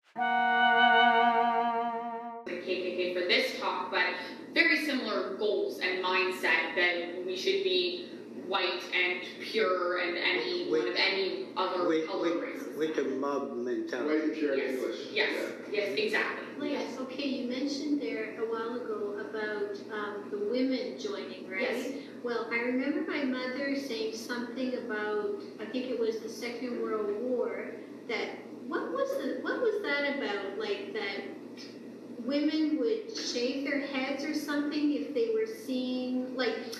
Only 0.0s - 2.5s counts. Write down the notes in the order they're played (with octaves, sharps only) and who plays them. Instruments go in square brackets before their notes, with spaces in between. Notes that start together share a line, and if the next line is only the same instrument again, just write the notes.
[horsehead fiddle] A#3 [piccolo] F#5